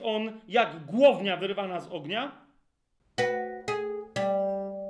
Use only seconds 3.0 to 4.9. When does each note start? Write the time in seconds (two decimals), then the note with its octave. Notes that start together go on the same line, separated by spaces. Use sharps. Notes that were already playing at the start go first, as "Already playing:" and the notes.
3.18 F#4 B4
3.68 G#4
4.16 G3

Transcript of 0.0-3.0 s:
on jak głownia wyrwana z ognia?